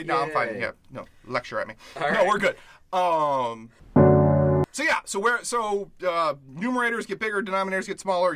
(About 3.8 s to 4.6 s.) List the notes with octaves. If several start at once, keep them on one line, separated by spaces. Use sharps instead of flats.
F#2 D3 F#3 A3 D4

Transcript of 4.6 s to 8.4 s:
So yeah. So where? So uh, numerators get bigger, denominators get smaller.